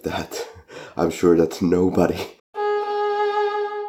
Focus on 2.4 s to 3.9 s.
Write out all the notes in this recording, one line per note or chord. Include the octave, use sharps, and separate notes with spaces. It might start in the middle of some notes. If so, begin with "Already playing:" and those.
G#4
G#4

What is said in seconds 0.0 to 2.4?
that i'm sure that nobody